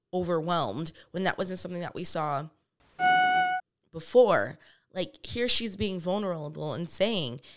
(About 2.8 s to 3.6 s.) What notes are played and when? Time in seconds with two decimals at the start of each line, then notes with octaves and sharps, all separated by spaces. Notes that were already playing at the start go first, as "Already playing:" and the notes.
3.01 F#5